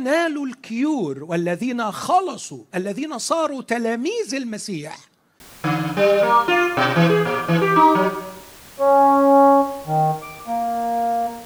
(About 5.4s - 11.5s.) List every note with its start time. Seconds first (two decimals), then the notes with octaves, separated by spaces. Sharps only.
5.64 D3
5.97 G3
6.23 A#3
6.48 F4
6.77 B2
6.96 E3
7.10 G#4
7.25 A#2
7.48 E3
7.62 G4
7.76 D#4
7.95 F#3
8.79 C#4
9.87 D#3
10.22 D6
10.48 A#3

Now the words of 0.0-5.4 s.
نالوا الكيور والذين خلصوا الذين صاروا تلاميذ المسيح